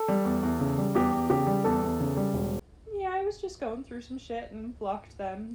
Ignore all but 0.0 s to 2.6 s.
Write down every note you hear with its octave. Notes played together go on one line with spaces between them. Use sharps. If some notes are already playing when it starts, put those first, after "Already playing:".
Already playing: A4
G3
E2
E2
C#3
G3
E2 G4
E2
C#3 G4
G3
E2 A4
E2
C#3
G3
E1